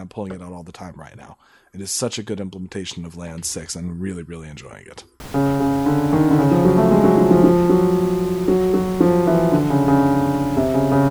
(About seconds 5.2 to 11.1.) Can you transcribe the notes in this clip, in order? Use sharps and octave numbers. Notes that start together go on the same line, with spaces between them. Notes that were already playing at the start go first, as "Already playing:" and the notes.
C#3
C#3
D3
D#3
D3
C#3
F3
F#3
A3
G#3
F#3
F3
F3
F3
F#3
F#3
F#3
F3
E3
D3
C#3
C#3
C3
C#3
C#3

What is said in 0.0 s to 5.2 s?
I'm pulling it out all the time right now. It is such a good implementation of Land Six. I'm really, really enjoying it.